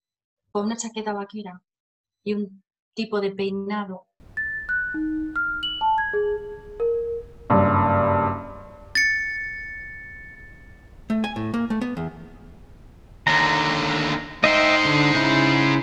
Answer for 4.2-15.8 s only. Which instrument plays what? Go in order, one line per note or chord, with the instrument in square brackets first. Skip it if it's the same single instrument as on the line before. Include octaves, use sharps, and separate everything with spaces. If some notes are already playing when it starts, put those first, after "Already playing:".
[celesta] A6
F#6
D#4
F6
F#7
A5
G#6
G#4
A#4
[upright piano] F#1 G2
[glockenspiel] A6 C#7
[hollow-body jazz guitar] A3
G#5
A2
A#3
A3
B3
E2
[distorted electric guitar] D#2 D3 [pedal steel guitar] A#5
[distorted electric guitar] D#4 C5 [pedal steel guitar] D#5 E5 G5
[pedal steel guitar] D3
C#3 E4